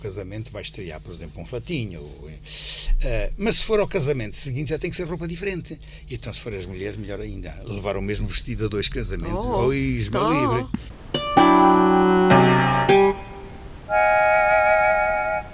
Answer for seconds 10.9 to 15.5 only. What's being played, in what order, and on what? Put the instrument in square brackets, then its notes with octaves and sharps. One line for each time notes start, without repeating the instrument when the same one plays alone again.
[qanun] D5
[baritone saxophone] F#3 [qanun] D4 E4 [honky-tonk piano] G5
[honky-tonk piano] B1 C3
[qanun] G3 G#5 [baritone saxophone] G4
[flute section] D#5 F#5 G#5 F6